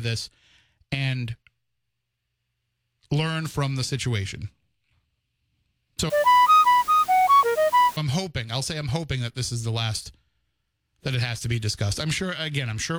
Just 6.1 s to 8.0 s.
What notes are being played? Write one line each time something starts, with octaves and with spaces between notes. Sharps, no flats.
D5
B5
D#6
B5
D#6
F#5
C#6
A#4
D#5
B5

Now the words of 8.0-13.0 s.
I'm hoping, I'll say I'm hoping that this is the last that it has to be discussed. I'm sure, again, I'm sure